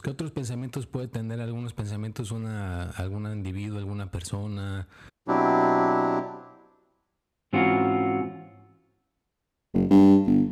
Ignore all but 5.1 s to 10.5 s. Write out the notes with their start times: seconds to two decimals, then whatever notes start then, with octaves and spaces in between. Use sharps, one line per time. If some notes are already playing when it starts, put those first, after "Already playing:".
5.28 B2 F#3 C4 D4 E4 G4
7.53 G#2 E3 C4 C#4 F4 F#4
9.74 F#1
9.90 G2
10.27 G1